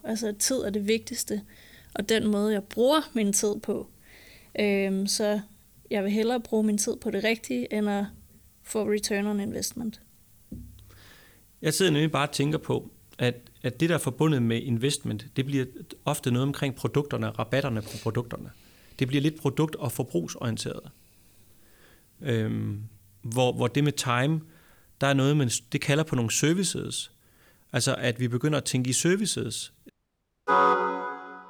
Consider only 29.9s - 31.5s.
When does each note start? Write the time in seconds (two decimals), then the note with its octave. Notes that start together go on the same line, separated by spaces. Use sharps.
30.48 F#3 C#4 G#4 B4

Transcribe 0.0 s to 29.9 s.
Altså at tid er det vigtigste, og den måde, jeg bruger min tid på. Øhm, så jeg vil hellere bruge min tid på det rigtige, end at for return on investment. Jeg sidder nemlig bare og tænker på, at, at det, der er forbundet med investment, det bliver ofte noget omkring produkterne, rabatterne på produkterne. Det bliver lidt produkt- og forbrugsorienteret. Øhm, hvor, hvor det med time, der er noget, man, det kalder på nogle services. Altså at vi begynder at tænke i services